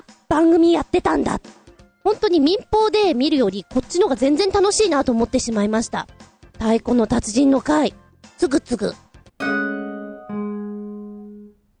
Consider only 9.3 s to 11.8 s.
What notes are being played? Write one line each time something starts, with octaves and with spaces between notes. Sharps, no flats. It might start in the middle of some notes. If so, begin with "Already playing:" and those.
G#3 A3 C#4 D#5 F#5
G#3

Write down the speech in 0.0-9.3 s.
番組やってたんだっ。本当に民放で見るよりこっちのが全然楽しいなと思ってしまいました。太鼓の達人の回、つぐつぐ。